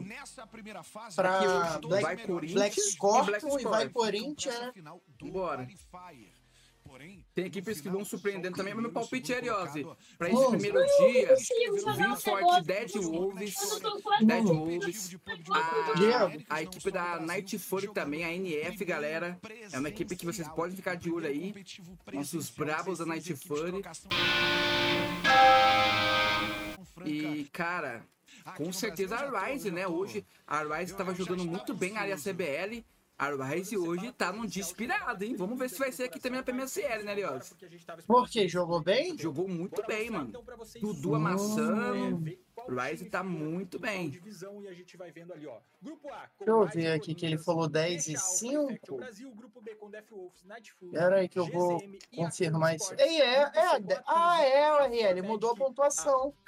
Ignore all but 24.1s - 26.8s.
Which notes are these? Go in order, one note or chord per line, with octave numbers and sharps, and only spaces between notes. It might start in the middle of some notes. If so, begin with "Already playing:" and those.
F3 D4
C4 D#4 C5 E5 G#5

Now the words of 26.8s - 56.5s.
E, cara, com certeza a Rise, né? Hoje a Rise estava jogando muito bem a área CBL. A Rise hoje tá num dia inspirado, hein? Vamos ver se vai ser aqui também a PMSL, né, Ariose? Por quê? Jogou bem? Jogou muito bem, mano. Então, Dudu amassando. Rise tá muito bem. Divisão, e a gente vai vendo ali, ó. Grupo A, com Deixa eu ver aqui que ele falou 10 e Mecha, Alpha 5. Effect, o Brasil, grupo B com Death Wolves, Night Fury, Pera aí que eu vou confirmar isso. Ei, é, é, ah, é, o RL, mudou a pontuação.